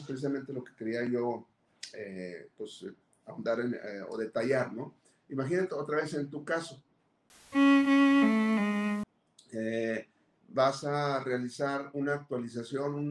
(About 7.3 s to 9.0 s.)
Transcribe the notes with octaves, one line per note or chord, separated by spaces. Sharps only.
C#4
C#4
A3
G#3